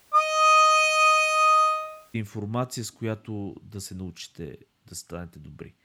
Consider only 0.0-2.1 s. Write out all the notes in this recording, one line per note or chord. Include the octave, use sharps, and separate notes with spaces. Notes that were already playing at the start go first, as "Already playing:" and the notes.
D#5 D#6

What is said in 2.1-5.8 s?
информация, с която да се научите да станете добри.